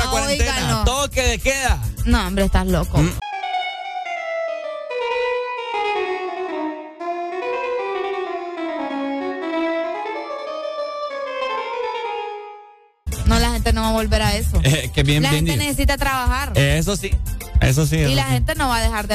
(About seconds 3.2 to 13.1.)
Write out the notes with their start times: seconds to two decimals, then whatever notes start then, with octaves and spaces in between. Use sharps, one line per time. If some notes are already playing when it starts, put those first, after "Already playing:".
3.22 G#5
3.32 G5
3.43 F#5
3.53 F#5
3.84 G5
3.95 F#5
4.05 F5
4.16 E5
4.48 D#5
4.64 D5
4.90 B4
5.00 A#4
5.11 B4
5.58 A#4
5.74 G#4
5.84 G#4
5.95 F#4
6.06 F#4
6.28 F4
6.36 F#4
6.48 E4
6.52 D#4
7.00 F4
7.32 F#4
7.42 B4
7.53 C5
7.63 B4
7.79 G4
7.95 F#4
8.04 G4
8.13 F#4
8.26 F4
8.57 E4
8.68 D#4
8.79 C#4
8.90 C#4
9.21 F#4
9.42 E4
9.53 E4
9.84 F4
9.94 G#4
10.05 A4
10.15 D5
10.30 C#5
10.39 D5
10.47 D#5
10.63 D5
10.78 D5
11.02 D5
11.10 C#5
11.26 C5
11.41 C5
11.49 A4
11.57 A#4
11.73 B4
11.83 A4
11.94 A#4
12.05 G#4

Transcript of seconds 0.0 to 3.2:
Ah, a cuarentena. oiga, no. Toque de queda. No, hombre, estás loco.